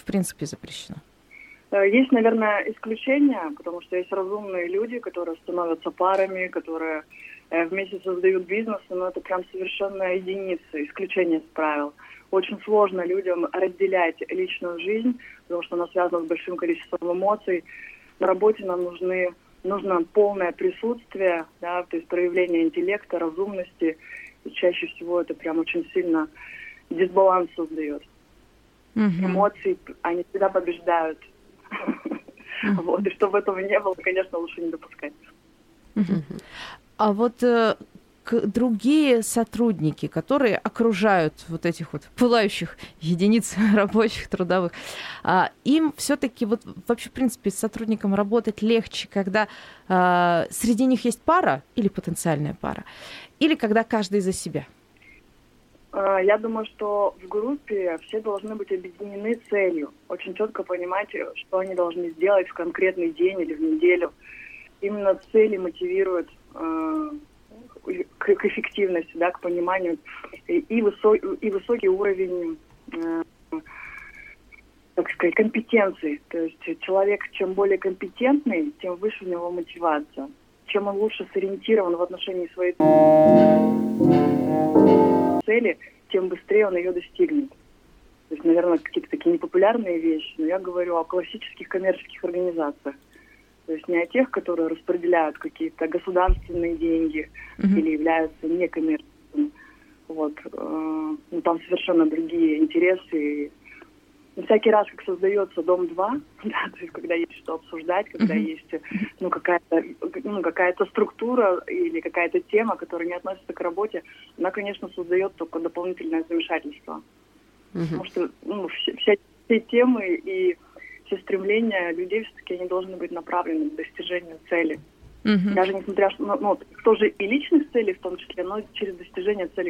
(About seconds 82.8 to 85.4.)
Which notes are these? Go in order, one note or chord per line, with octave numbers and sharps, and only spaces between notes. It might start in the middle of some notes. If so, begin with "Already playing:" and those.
Already playing: D3 D#3 F3 A#3
F3 A3 C4
D3 F3 C4 D#4
D#3
F3 G3 C4 D#4 A4